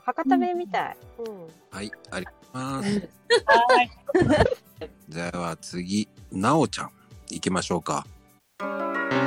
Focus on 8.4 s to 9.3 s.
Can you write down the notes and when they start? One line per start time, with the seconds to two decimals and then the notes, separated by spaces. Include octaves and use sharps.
8.60 G3 C#4
8.79 E4
8.94 A#4 C#5
9.11 C3 C#4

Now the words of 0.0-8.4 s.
博多弁みたい。うん。はい、あります。はい。では次、なおちゃん、行きましょうか。